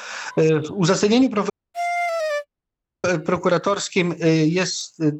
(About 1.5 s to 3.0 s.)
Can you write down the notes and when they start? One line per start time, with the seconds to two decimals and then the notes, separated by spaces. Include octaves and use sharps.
1.76 F5
2.09 E5
2.20 D#5
2.30 D5